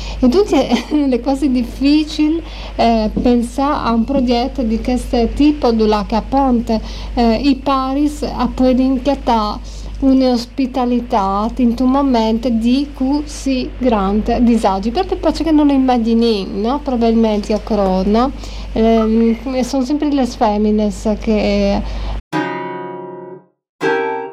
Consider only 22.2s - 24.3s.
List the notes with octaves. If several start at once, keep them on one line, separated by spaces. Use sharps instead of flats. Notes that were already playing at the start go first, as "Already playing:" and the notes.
C#3 F3 F#3 D#4 F#4
C3 C#4 E4 G4 A#4 A5